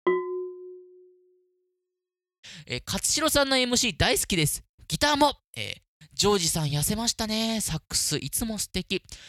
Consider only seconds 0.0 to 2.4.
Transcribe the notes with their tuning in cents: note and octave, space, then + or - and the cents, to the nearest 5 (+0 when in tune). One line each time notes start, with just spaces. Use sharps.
F#4 -30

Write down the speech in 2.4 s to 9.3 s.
えー勝代さんの MC 大好きです。ギターも、えージョージさん痩せましたね。サックスいつも素敵。